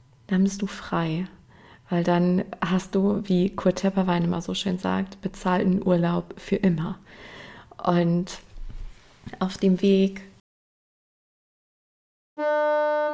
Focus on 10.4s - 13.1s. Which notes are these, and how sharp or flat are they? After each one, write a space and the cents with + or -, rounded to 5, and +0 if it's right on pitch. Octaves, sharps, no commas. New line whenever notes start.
D4 +35